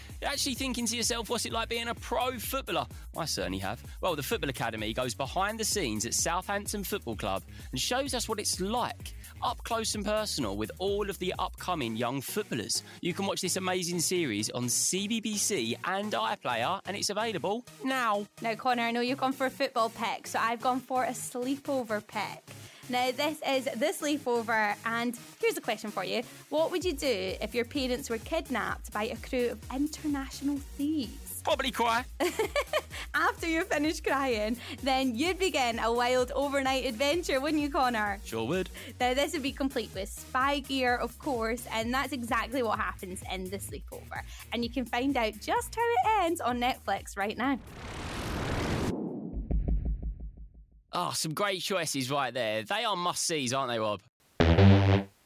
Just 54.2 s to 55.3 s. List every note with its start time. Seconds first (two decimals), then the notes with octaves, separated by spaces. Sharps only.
54.40 E2
54.58 G2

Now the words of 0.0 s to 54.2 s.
Actually thinking to yourself, what's it like being a pro footballer? I certainly have. Well, the Football Academy goes behind the scenes at Southampton Football Club and shows us what it's like up close and personal with all of the upcoming young footballers. You can watch this amazing series on CBBC and iPlayer, and it's available now. Now, Connor, I know you've gone for a football pick, so I've gone for a sleepover pick. Now, this is the sleepover, and here's a question for you What would you do if your parents were kidnapped by a crew of international thieves? Probably cry. After you finish crying, then you'd begin a wild overnight adventure, wouldn't you, Connor? Sure would. Now, this would be complete with spy gear, of course, and that's exactly what happens in the sleepover. And you can find out just how it ends on Netflix right now. Oh, some great choices right there. They are must sees, aren't they, Rob?